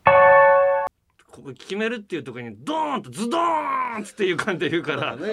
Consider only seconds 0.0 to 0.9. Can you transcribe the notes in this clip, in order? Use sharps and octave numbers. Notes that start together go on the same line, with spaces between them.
C#5 F#5 A5 C#6